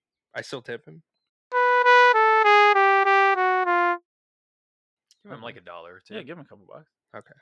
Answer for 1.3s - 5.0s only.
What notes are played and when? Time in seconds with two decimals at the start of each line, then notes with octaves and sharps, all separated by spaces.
1.53 B4
1.84 B4
2.14 A4
2.44 G#4
2.75 G4
3.05 G4
3.36 F#4
3.66 F4